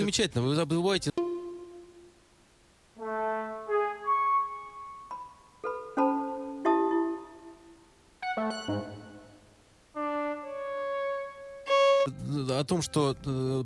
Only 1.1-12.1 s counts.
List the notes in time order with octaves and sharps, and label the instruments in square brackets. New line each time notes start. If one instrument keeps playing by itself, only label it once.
[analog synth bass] F4
[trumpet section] A3
G#4
C#6
[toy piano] B5
A4 B4 B5
C#4 A4 C5 A5 B5
E4 G4 E5 A5 D#6
E4
[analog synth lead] F#5
A3
F#6
G#2
[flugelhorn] D4
C#5
[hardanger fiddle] C#5